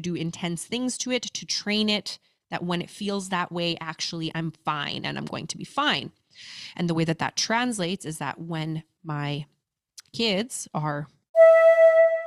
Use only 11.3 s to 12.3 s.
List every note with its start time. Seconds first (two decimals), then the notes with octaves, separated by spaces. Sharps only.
11.34 E5